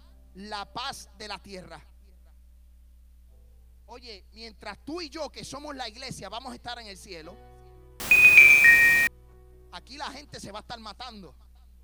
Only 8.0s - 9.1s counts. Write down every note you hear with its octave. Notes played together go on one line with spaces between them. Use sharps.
D#7
D#7
D7
D7
A#6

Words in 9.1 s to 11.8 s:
aquí la gente se va a estar matando.